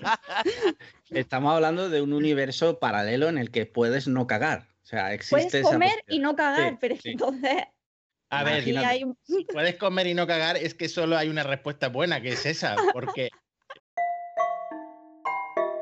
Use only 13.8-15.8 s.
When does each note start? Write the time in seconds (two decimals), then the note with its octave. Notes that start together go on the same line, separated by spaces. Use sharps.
13.97 F5
14.37 E5 F5 C#6
14.71 D#4
15.25 G5 B5 C6
15.57 F4 G4 D#5 E5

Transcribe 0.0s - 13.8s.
estamos, hablando de un universo paralelo en el que puedes no cagar. O sea, existe Puedes comer y no cagar, Sí, pero sí. entonces A ver, hay un- puedes comer y no cagar, es que solo hay una respuesta buena, que es esa, porque